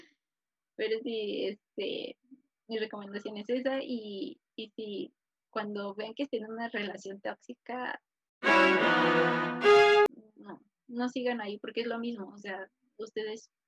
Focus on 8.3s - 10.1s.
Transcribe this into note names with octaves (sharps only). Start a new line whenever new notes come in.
G3 C#4 E4 F#4 C#5
E3 F3 B3 D#4
G#4 F5 G#5